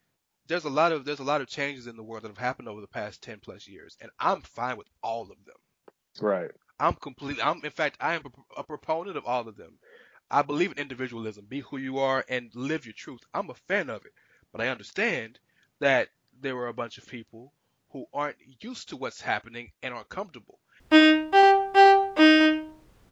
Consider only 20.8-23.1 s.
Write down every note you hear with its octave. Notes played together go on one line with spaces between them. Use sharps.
D#4
G4
G4
D#4